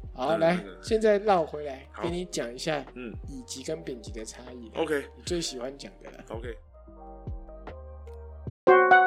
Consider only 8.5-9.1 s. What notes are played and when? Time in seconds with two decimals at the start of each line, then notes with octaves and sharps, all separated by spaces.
8.67 F#4 C5
8.91 F#5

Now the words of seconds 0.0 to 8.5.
好，来现在绕回来好给你讲一下嗯乙级跟丙级的差异。，OK 你最喜欢讲的了。OK。